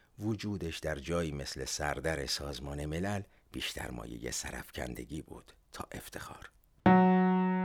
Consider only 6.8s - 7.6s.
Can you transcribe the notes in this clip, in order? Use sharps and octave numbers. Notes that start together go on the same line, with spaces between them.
F#3